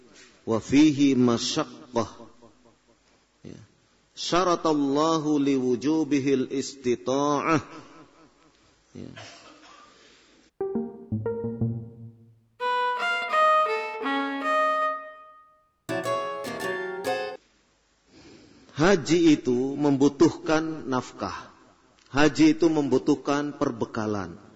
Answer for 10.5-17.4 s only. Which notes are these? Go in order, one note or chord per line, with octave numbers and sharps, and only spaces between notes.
G4
A#3
A2
A#4
A#2
A#2
B4
F5
D#5
A4
C#4
D#5
F3 F#3 E4 D5 A5
G#4 C#5 E5
D#2 D#3 E3 A#3
F#3 G4 F5 A5
G#4 A4 C5 F#5